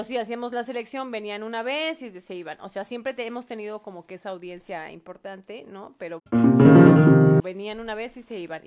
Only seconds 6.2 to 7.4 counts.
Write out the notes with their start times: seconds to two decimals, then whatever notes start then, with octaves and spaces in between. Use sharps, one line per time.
6.32 A#2
6.44 C3
6.60 C#3
6.65 D#3
6.75 F3
6.86 D#3
6.96 D#3
7.07 C3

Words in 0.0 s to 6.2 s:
sí, hacíamos la selección, venían una vez y se iban. O sea, siempre te- hemos tenido como que esa audiencia importante, ¿no? Pero